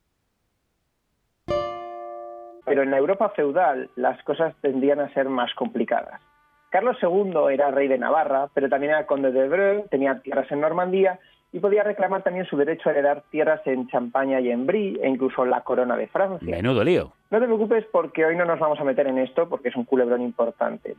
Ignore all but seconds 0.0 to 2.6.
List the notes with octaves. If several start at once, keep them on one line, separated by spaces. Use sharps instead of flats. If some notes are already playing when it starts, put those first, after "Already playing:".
F4 D5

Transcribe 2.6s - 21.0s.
Pero en la Europa feudal las cosas tendían a ser más complicadas. Carlos II era rey de Navarra, pero también era conde de Breu, tenía tierras en Normandía y podía reclamar también su derecho a heredar tierras en Champaña y en Brie e incluso la corona de Francia. Menudo lío. No te preocupes porque hoy no nos vamos a meter en esto porque es un culebrón importante.